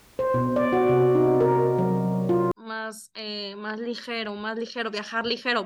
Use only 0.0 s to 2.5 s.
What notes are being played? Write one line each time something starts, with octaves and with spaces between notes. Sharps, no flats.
C5
B2
D5
F#4
C3
D#4
A#4
F#3
F4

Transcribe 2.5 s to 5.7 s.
más, eh, más ligero, más ligero, viajar ligero.